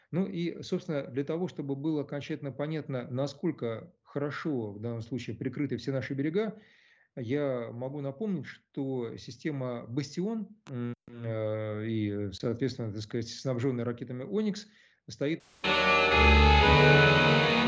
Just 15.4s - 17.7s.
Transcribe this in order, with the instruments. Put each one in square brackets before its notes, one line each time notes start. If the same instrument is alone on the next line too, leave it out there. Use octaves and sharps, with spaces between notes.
[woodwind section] D#2 D4 [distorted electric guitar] F#3
[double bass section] D2 [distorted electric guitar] G#4 A4
[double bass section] E2 D3 [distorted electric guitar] F#3 D#4 [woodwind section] G#4 B4
[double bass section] A#3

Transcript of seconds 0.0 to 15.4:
Ну и, собственно, для того, чтобы было окончательно понятно, насколько хорошо в данном случае прикрыты все наши берега, я могу напомнить, что система «Бастион» э, и, соответственно, так сказать, снабженная ракетами «Оникс» стоит